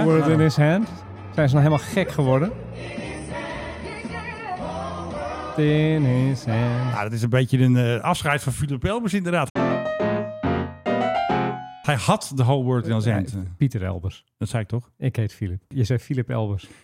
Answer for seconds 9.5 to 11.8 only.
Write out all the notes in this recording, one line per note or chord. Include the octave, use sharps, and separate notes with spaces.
C3 F3 A3 C4 D5 E5
D#5
D#5
A2 F3 G#3 D#5
F2 C#3 F#3 A#3
A#2 G3 B3 D#5 F5
E5 F#5
F5 G5
C3 F3 G#3 C4 F#5 G#5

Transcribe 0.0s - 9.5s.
world in Oh. his hand. Zijn ze nou helemaal gek geworden? In his hand. Nou, dat is een beetje een eh, afscheid van Philip Elbers inderdaad.